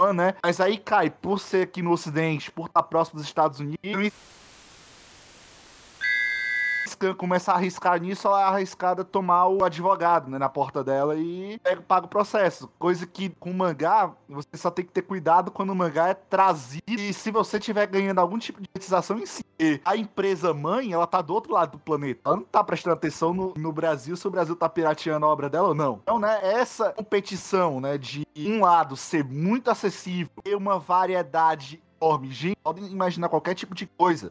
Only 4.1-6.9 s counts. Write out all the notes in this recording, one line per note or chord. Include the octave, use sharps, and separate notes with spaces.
G6 G#6 B6 C7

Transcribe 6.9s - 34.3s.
Scan começa a arriscar nisso, ela é arriscada tomar o advogado, né, na porta dela e pega, paga o processo. Coisa que com mangá, você só tem que ter cuidado quando o mangá é trazido e se você tiver ganhando algum tipo de monetização em si. A empresa mãe, ela tá do outro lado do planeta. Ela não tá prestando atenção no, no Brasil, se o Brasil tá pirateando a obra dela ou não. Então, né, essa competição, né, de um lado ser muito acessível, ter uma variedade Gente, podem imaginar qualquer tipo de coisa.